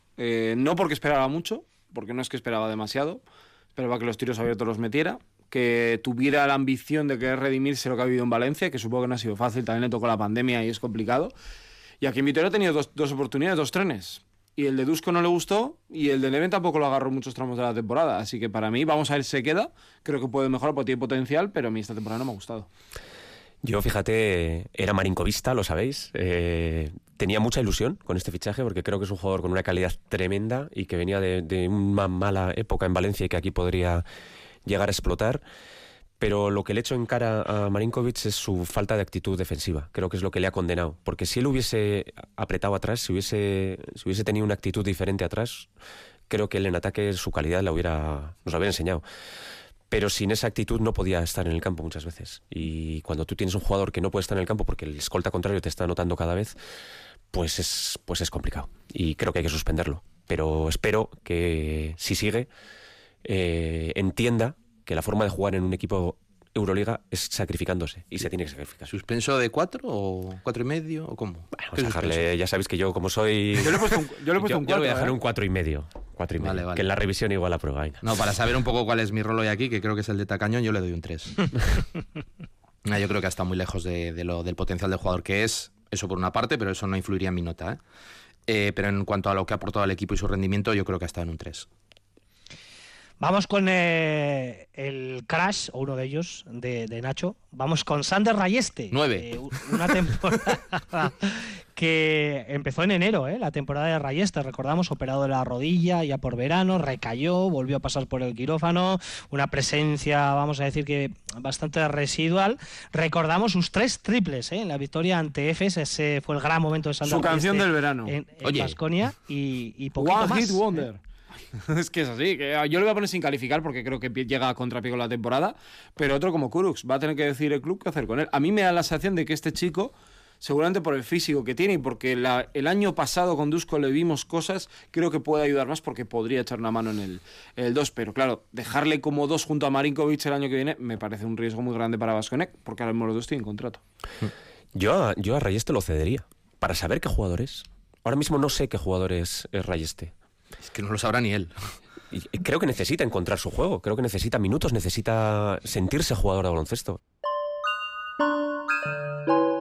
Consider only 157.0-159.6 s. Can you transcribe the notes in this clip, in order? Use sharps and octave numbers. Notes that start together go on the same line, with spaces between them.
D5 C6
D#6 F#6 F7
D4 D5 A#5 C6 C#6 F#6
D#6 F6 G6 G#6 D#7 E7
D3 D5
E4 B4 C#5 G#5 C6